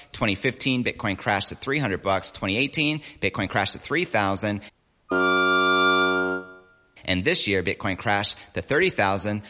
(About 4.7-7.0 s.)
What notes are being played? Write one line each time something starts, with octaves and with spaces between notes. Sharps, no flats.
F#2 D6 F6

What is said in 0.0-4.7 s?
2015 Bitcoin crashed to 300 bucks. 2018 Bitcoin crashed to 3,000.